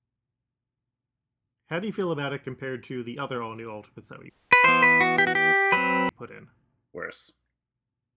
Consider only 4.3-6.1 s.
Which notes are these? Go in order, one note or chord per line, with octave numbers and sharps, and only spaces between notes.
B4
E3 B3 C5
B4
F#4
G4
F#4
G4
F#3 C4 B4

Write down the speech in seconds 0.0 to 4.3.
How do you feel about it compared to the other all new ultimates that we